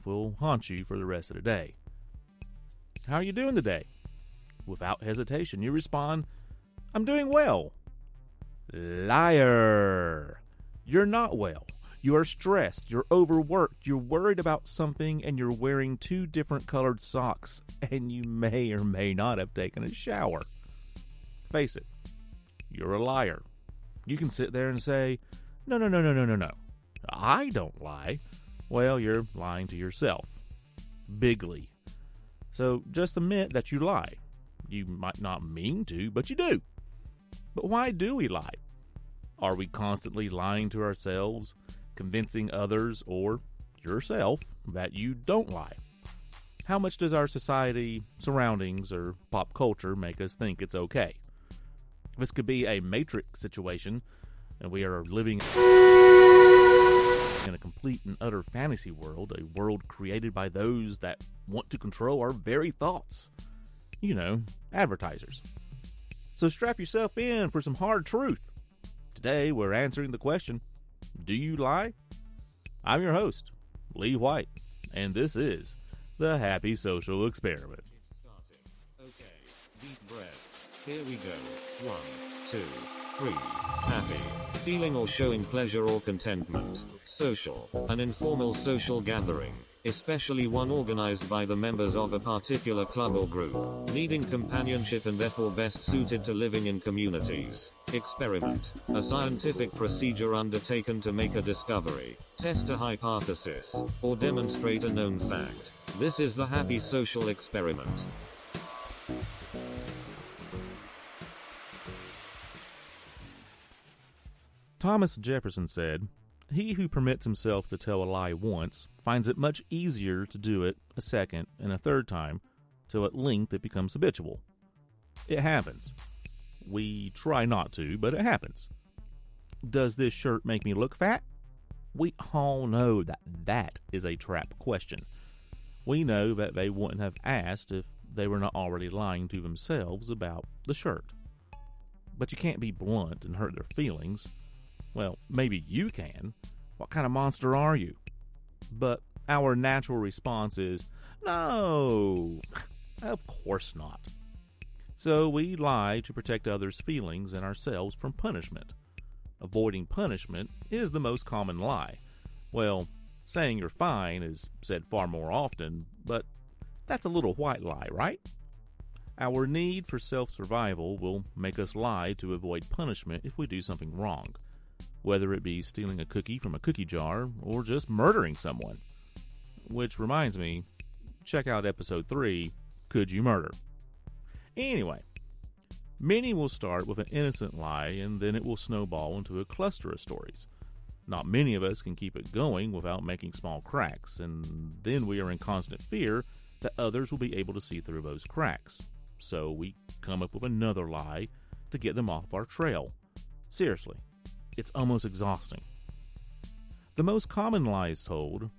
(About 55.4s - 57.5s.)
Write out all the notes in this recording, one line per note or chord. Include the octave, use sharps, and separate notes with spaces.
F#4 B4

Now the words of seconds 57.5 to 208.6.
in a complete and utter fantasy world, a world created by those that want to control our very thoughts. You know, advertisers. So strap yourself in for some hard truth. Today, we're answering the question Do you lie? I'm your host, Lee White, and this is the Happy Social Experiment. Okay, deep breath. Here we go. One, two, three. Happy. Feeling or showing pleasure or contentment. Social. An informal social gathering. Especially one organized by the members of a particular club or group. Needing companionship and therefore best suited to living in communities. Experiment. A scientific procedure undertaken to make a discovery, test a hypothesis, or demonstrate a known fact. This is the happy social experiment. Thomas Jefferson said, He who permits himself to tell a lie once finds it much easier to do it a second and a third time, till at length it becomes habitual. It happens. We try not to, but it happens. Does this shirt make me look fat? We all know that that is a trap question. We know that they wouldn't have asked if they were not already lying to themselves about the shirt. But you can't be blunt and hurt their feelings. Well, maybe you can. What kind of monster are you? But our natural response is, no, of course not. So we lie to protect others' feelings and ourselves from punishment. Avoiding punishment is the most common lie. Well, saying you're fine is said far more often, but that's a little white lie, right? Our need for self survival will make us lie to avoid punishment if we do something wrong, whether it be stealing a cookie from a cookie jar or just murdering someone. Which reminds me, check out episode 3 Could You Murder? Anyway, Many will start with an innocent lie and then it will snowball into a cluster of stories. Not many of us can keep it going without making small cracks, and then we are in constant fear that others will be able to see through those cracks. So we come up with another lie to get them off our trail. Seriously, it's almost exhausting. The most common lies told